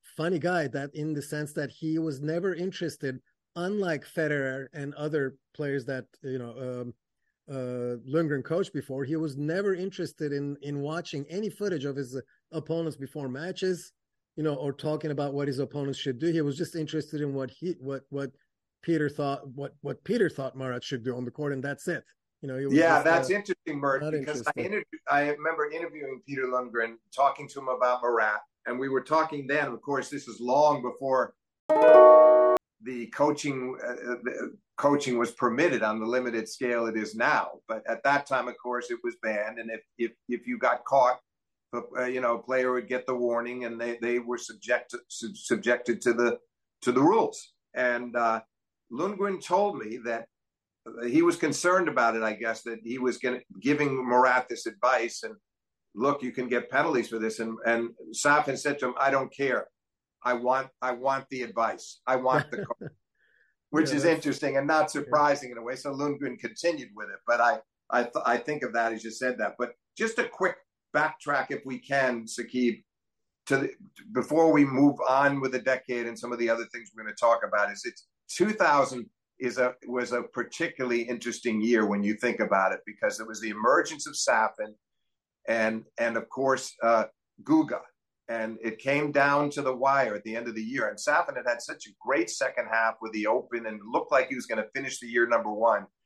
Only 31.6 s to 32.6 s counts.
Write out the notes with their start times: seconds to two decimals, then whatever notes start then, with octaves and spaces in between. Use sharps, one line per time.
31.69 D#4
31.76 A4
31.82 B4
31.88 A#3
31.94 F#4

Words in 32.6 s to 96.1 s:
the coaching uh, the coaching was permitted on the limited scale it is now. But at that time, of course, it was banned, and if if if you got caught uh, you know, a player would get the warning, and they they were subjected subjected to the to the rules. And uh, Lundgren told me that he was concerned about it. I guess that he was going giving Marat this advice, and look, you can get penalties for this. And and Safin said to him, "I don't care. I want I want the advice. I want the which yeah, is interesting and not surprising yeah. in a way. So Lundgren continued with it, but I I th- I think of that as you said that. But just a quick backtrack, if we can, Sakib, to the, before we move on with the decade and some of the other things we're going to talk about. Is it's 2000 is a was a particularly interesting year when you think about it because it was the emergence of Safin and and of course uh, Guga and it came down to the wire at the end of the year. And Safin had had such a great second half with the Open and looked like he was going to finish the year number one.